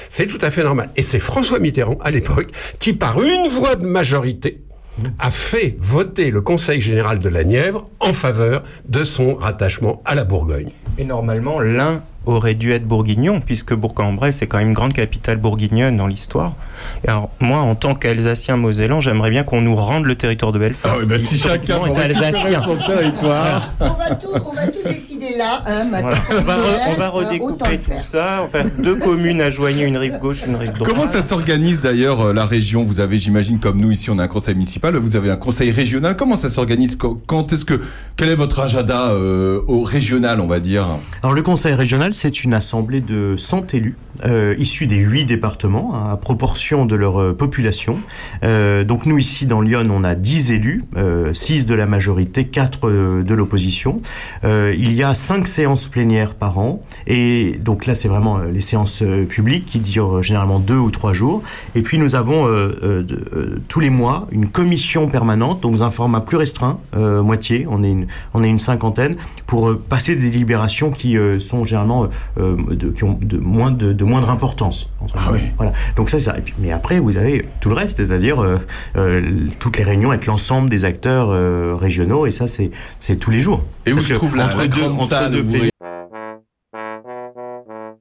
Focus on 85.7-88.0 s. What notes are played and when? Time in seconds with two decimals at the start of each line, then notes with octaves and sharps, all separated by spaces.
85.80 F2
86.11 A2
86.74 A2
87.04 B2
87.35 B2
87.66 A2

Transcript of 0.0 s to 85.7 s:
C'est tout à fait normal. Et c'est François Mitterrand, à l'époque, qui, par une voix de majorité, a fait voter le Conseil général de la Nièvre en faveur de son rattachement à la Bourgogne. Et normalement, l'un aurait dû être bourguignon, puisque Bourg-en-Bresse c'est quand même une grande capitale bourguignonne dans l'histoire. Et alors, moi, en tant qu'Alsacien mosellan, j'aimerais bien qu'on nous rende le territoire de Belfort. Ah oui, bah si chacun est alsacien. son territoire. On va tout, on va tout décider là, hein. Voilà. On va, on va redécouper tout ça, on va faire deux communes à joigner, une rive gauche, une rive droite. Comment ça s'organise d'ailleurs euh, la région? Vous avez, j'imagine, comme nous ici, on a un conseil municipal, vous avez un conseil régional. Comment ça s'organise? Quand, quand est-ce que quel est votre agenda euh, au régional, on va dire? Alors le conseil régional, c'est une assemblée de 100 élus euh, issus des huit départements, hein, à proportion de leur euh, population. Euh, donc nous ici dans Lyon, on a 10 élus, euh, 6 de la majorité, 4 euh, de l'opposition. Euh, il y a 5 séances plénières par an, et donc là c'est vraiment euh, les séances euh, publiques qui durent euh, généralement 2 ou 3 jours. Et puis nous avons euh, euh, euh, tous les mois une commission permanente, donc un format plus restreint, euh, moitié, on est une, on est une cinquantaine, pour euh, passer des délibérations qui euh, sont généralement euh, de, qui ont de moins de de moindre importance. entre Ah oui. Voilà. Donc ça, ça. Et puis- mais après, vous avez tout le reste, c'est-à-dire euh, euh, toutes les réunions avec l'ensemble des acteurs euh, régionaux, et ça, c'est c'est tous les jours. Et où Parce se trouve la, entre la deux- grande entre salle deux vous plénières,